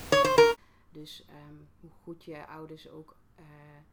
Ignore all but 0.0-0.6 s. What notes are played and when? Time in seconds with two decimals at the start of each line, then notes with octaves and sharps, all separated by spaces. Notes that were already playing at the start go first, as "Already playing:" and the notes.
0.12 C#5
0.24 C5
0.38 A#4